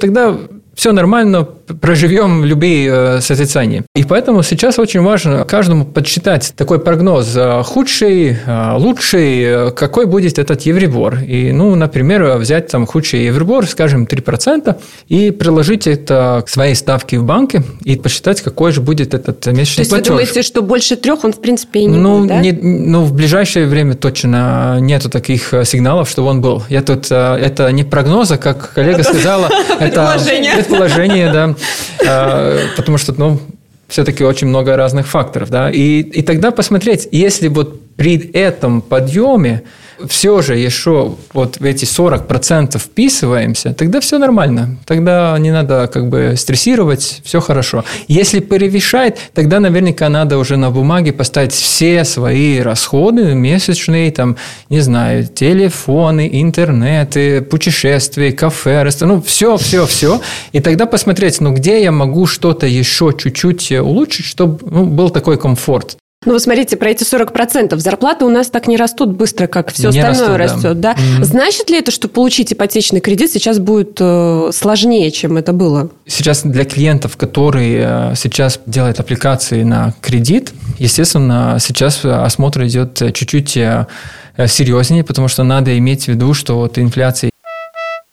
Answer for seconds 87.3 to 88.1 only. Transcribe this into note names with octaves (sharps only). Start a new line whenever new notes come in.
E5
E5